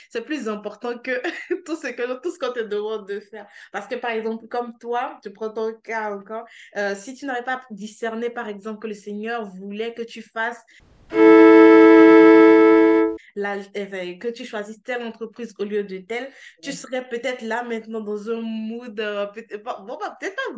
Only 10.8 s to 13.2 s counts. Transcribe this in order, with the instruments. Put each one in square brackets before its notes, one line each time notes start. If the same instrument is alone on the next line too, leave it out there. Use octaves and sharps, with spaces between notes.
[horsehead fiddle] E4 A4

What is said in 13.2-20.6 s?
la, euh, que tu choisisses telle entreprise au lieu de telle, tu serais peut-être là maintenant dans un mood, euh, peut- pas- bon, bah, peut-être pas